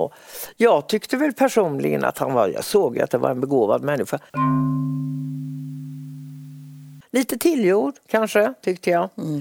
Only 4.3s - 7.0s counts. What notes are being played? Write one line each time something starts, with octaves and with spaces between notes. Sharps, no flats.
D3 C4 C6